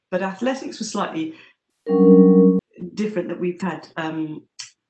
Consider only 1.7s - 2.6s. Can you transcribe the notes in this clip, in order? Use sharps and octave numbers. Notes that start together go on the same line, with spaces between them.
F#3 G3 C#4 D4 A#4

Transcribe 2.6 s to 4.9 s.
different. That we've had um,